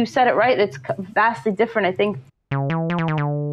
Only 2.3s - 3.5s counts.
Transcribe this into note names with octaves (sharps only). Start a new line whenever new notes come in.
C#3
E3
F3
E3
D#3
D3